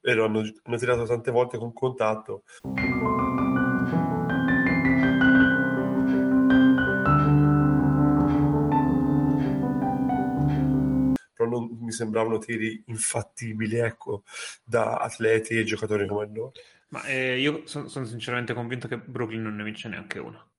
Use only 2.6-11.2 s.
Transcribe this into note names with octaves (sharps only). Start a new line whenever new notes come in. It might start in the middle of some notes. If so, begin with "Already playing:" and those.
C2
C7
B2
D6
A3 C6
C4 D6
C2 D6
B2 F#6
F#2
E3
A3
C4 G6
F#2 A6
E3 C7
C3 B6
G3 G6
C4 F#6
G6
C3 F#6
C3
G3
C3
G3
C4
C3 G6
C3
F#6
G3
D2 E6
D3
G3
C4
D2
D3
E2
D3
A3
C4 A5
E2
D3
C3
G3
B3
C3 G5
C3
F#5
G3
D2
C3
G3
C4